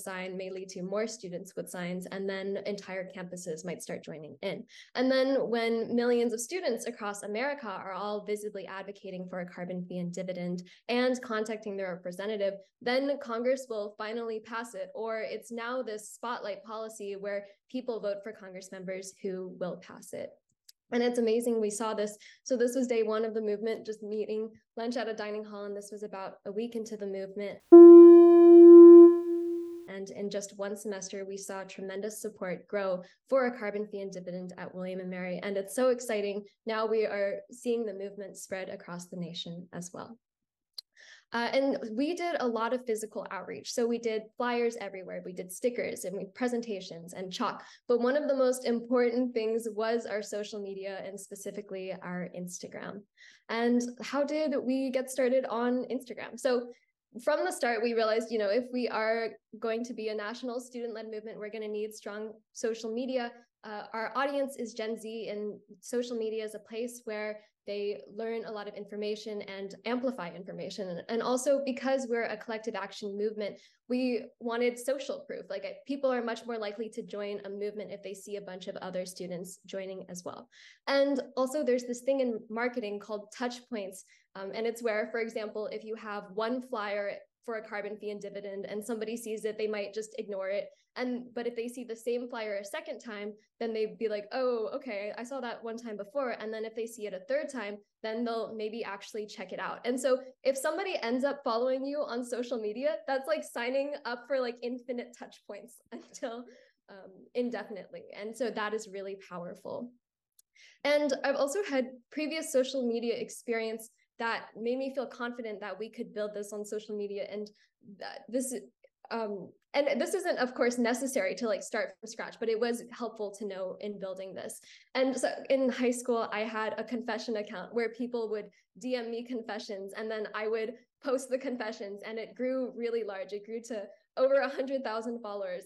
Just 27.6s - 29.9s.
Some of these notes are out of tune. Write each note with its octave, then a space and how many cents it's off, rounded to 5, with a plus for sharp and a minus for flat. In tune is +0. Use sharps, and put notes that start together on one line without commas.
F4 -35